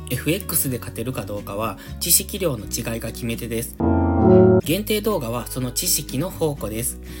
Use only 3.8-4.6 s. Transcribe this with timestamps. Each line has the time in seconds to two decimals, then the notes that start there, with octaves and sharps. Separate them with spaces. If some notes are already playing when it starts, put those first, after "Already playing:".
Already playing: F2 C#3 E3 A#3
4.17 A2 F#3